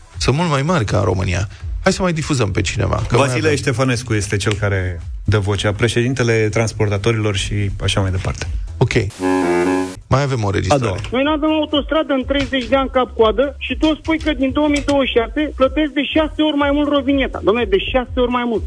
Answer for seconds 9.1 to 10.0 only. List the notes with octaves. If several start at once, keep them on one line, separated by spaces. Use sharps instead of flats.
F#2
F2
F#2